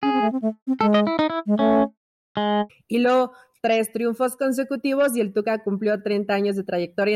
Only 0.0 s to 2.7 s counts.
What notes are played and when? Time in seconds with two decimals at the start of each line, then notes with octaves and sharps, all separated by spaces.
0.03 C#4 G#4
0.12 C4
0.21 A3
0.32 C4
0.42 A3
0.67 C4
0.81 G#3 A4
0.94 D#5
1.07 E4
1.19 D#4
1.30 E4
1.46 G#3
1.58 A3 C#4
2.37 G#3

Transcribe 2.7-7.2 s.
y lo tres triunfos consecutivos y el Tuca cumplió 30 años de trayectoria.